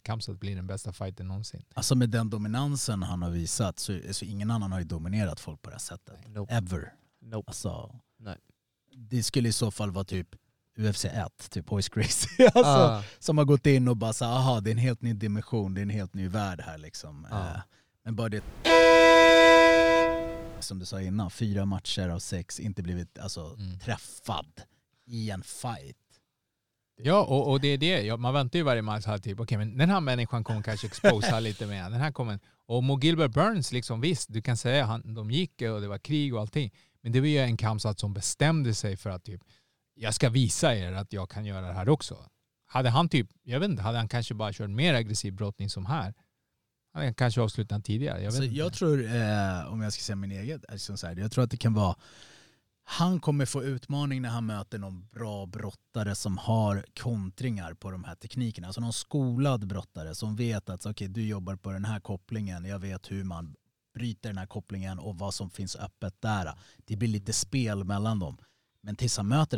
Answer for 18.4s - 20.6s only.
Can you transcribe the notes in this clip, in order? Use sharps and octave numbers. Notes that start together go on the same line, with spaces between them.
E4 B4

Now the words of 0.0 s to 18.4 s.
Kamsat blir den bästa fighten någonsin. Alltså med den dominansen han har visat så, så ingen annan har ju dominerat folk på det här sättet. Nope. Ever. Nope. Alltså, Nej. det skulle i så fall vara typ UFC 1, typ Hoist Crazy. alltså, Ah. Som har gått in och bara så aha det är en helt ny dimension, det är en helt ny värld här liksom. Ja. Eh, Men bara det